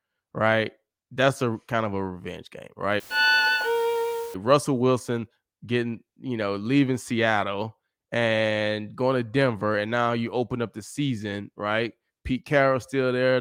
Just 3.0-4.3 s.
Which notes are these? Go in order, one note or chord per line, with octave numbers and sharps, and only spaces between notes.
A5 F#6
A#4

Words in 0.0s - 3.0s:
right? That's a kind of a revenge game, right?